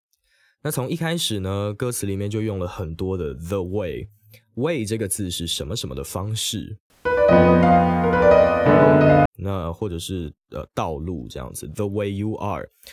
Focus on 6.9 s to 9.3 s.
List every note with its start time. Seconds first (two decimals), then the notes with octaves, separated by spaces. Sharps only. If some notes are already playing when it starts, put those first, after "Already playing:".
7.05 B4
7.17 D5
7.28 F2 F3 B3 D#5
7.63 F5
8.04 A#4
8.13 B4
8.22 D5
8.31 D#5
8.66 F#2 D3 G#3 B3
9.01 D#5
9.10 F5